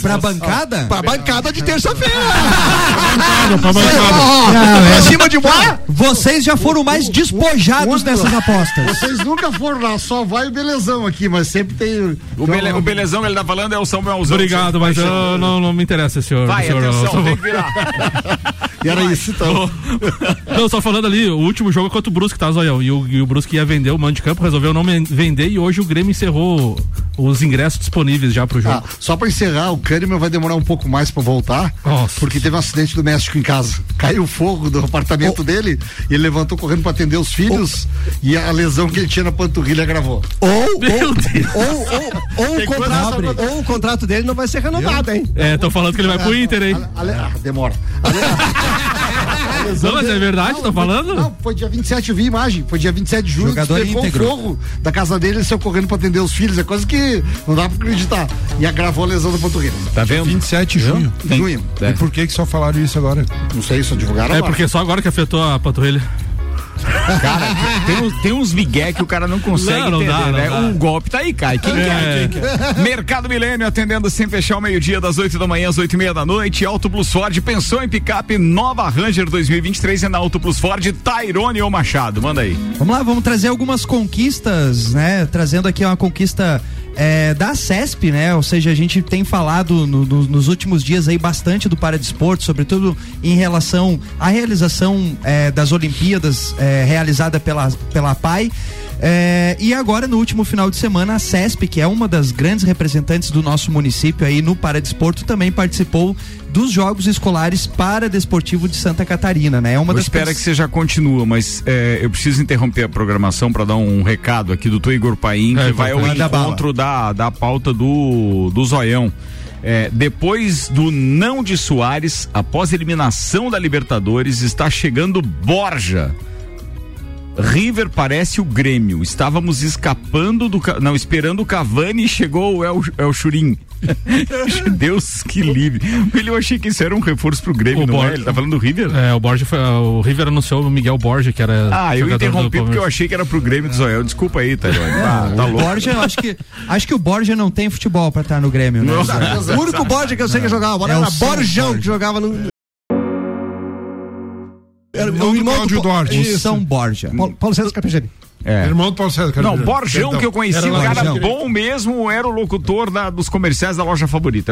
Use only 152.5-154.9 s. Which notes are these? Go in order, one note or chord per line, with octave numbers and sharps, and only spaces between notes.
F#2 A#3 B3 C#4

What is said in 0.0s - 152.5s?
Pra bancada? Pra bancada de terça-feira. Pra bancada. Não, Pra é- cima de bola. Vocês já foram mais despojados nessas apostas. Vocês nunca foram lá, só vai o belezão aqui, mas sempre tem. O, bele, o belezão que ele tá falando é o São Melzão. Obrigado, mas eu não, não me interessa, senhor. Vai, senhor, atenção, tem que virar. E era isso, então. Não, só falando ali, o último jogo é contra o Brusque, tá, Zoião? E o, e o Brusque ia vender o mando de campo, resolveu não vender e hoje o Grêmio encerrou os ingressos disponíveis já pro jogo. Ah, só pra encerrar, o Kahneman vai demorar um pouco mais pra voltar, Nossa. porque teve um acidente doméstico em casa. Caiu fogo do apartamento dele, e ele levantou correndo pra atender os filhos, e a lesão que ele tinha na panturrilha agravou. Ou, Meu ou, Deus. ou, ou, ou o contrato, ou o contrato dele não vai ser renovado, hein? É, tô falando que ele vai pro Inter, hein? Ale- ah, demora. Não, mas é verdade, tá falando? Não, foi dia 27, eu vi imagem. Foi dia 27 de julho, Jogador despegou o íntegro. fogo da casa dele, ele saiu correndo pra atender os filhos. É coisa que não dá pra acreditar. E agravou a lesão da panturrilha. Tá vendo? 27 de junho. Junho. E por que que só falaram isso agora? Não sei, só divulgaram É agora. porque só agora que afetou a panturrilha. Cara, tem, uns- tem uns migué que o cara não consegue Não, não entender, dá, não né? dá. O golpe tá aí, cai. Quem É. quer? Quem quer? Mercado Milênio atendendo sem fechar o meio-dia, das 8 da manhã às 8 e meia da noite. Auto Plus Ford, pensou em picape, nova Ranger 2023 é na Auto Plus Ford, Tairone ou Machado. Manda aí. Vamos lá, vamos trazer algumas conquistas, né? Trazendo aqui uma conquista é, da CESP, né? Ou seja, a gente tem falado no- no- nos últimos dias aí bastante do Paradesporto, sobretudo em relação à realização é, das Olimpíadas é, realizada pela, pela PAI. É, e agora, no último final de semana, a CESP, que é uma das grandes representantes do nosso município aí no Paradesporto, também participou dos Jogos Escolares Paradesportivo de Santa Catarina, né? É uma Eu das espero que você já continua, mas é, eu preciso interromper a programação para dar um recado aqui do Dr. Igor Paim, É, que vai ao encontro da, da pauta do, do Zoião. É, depois do não de Soares, após a eliminação da Libertadores, está chegando Borja. River parece o Grêmio. Estávamos escapando do. Não, esperando o Cavani e chegou o El, El Churim. Deus que livre. Ele, eu achei que isso era um reforço pro Grêmio, O não Borja- é? Ele tá falando do River? É, o Borja foi, o River anunciou o Miguel Borja, que era. Ah, eu do interrompi porque eu achei que era pro Grêmio do Zoião. Desculpa aí, Tairone. Ah, tá o louco. Borja, eu acho que acho que o Borja não tem futebol pra estar no Grêmio, né? O único Borja que eu sei que jogava É o era Borjão, Borja. que jogava no.